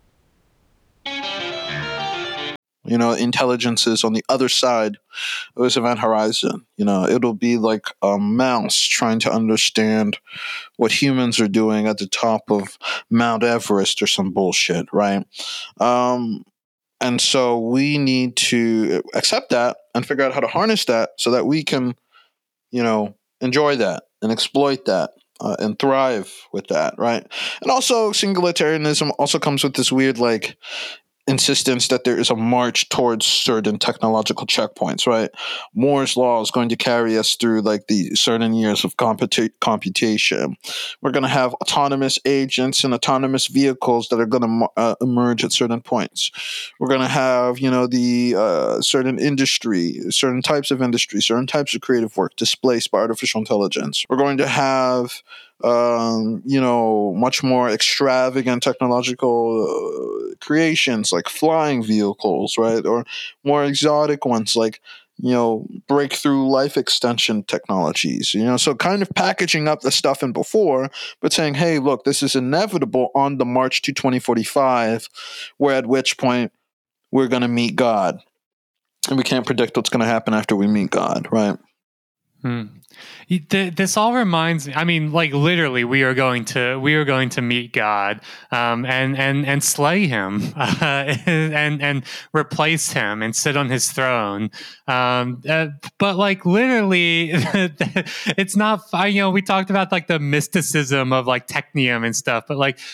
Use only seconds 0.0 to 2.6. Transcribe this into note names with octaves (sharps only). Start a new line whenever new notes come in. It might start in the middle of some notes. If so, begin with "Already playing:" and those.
C#4
G3
F3
E5
D2
A#4
G4
F3
D5
D3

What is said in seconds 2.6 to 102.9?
you know, intelligences on the other side of this event horizon. You know, it'll be like a mouse trying to understand what humans are doing at the top of Mount Everest or some bullshit, right? Um, and so we need to accept that and figure out how to harness that so that we can, you know, enjoy that and exploit that uh, and thrive with that, right? And also, singularitarianism also comes with this weird, like, insistence that there is a march towards certain technological checkpoints, right? Moore's law is going to carry us through like the certain years of computa- computation. We're going to have autonomous agents and autonomous vehicles that are going to uh, emerge at certain points. We're going to have, you know, the uh, certain industry, certain types of industry, certain types of creative work displaced by artificial intelligence. We're going to have um, you know, much more extravagant technological uh, creations like flying vehicles, right? Or more exotic ones like, you know, breakthrough life extension technologies, you know, so kind of packaging up the stuff in before, but saying, hey, look, this is inevitable on the march to 2045, where at which point we're going to meet God. And we can't predict what's going to happen after we meet God, right? Hmm. Th- This all reminds me. I mean, like literally, we are going to we are going to meet God, um, and and and slay him, uh, and and replace him, and sit on his throne. Um, uh, but like literally, it's not. You know, we talked about like the mysticism of like technium and stuff, but like